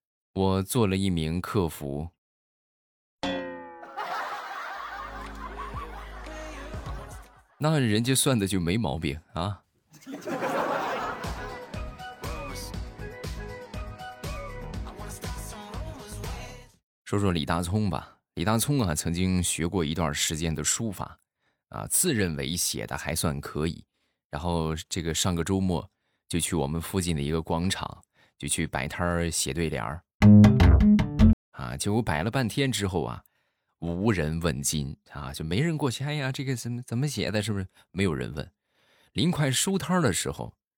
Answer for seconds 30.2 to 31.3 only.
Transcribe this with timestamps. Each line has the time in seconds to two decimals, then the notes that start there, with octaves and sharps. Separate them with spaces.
30.22 G#2
30.44 C3
30.60 C2 F2
30.80 G#3
30.99 D3
31.19 F1 A3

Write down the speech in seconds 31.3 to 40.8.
啊，结果摆了半天之后啊，无人问津啊，就没人过去。哎呀，这个怎么怎么写的？是不是没有人问？临快收摊的时候，